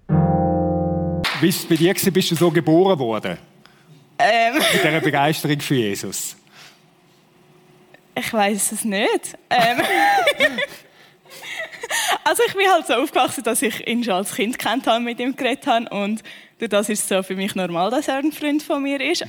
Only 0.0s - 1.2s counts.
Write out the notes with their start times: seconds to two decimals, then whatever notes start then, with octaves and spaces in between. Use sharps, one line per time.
0.09 F2 D#3 G3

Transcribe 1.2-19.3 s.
wie bei dir? gewesen? Bist du so geboren worden? Ähm, Mit dieser Begeisterung für Jesus? ich weiß es nicht. Ähm, also ich bin halt so aufgewachsen, dass ich ihn schon als Kind kennt habe, mit ihm geredet habe und durch das ist es so für mich normal, dass er ein Freund von mir ist.